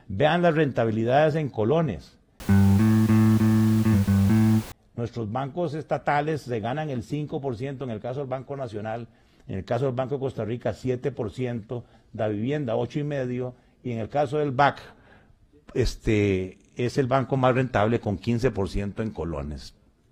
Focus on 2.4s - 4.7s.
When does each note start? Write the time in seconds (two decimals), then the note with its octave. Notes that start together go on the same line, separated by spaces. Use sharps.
2.49 G2
2.79 A2
3.09 A2
3.40 A2
3.85 A2
3.93 G2
4.07 G2
4.30 A2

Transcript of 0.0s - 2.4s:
Vean las rentabilidades en colones.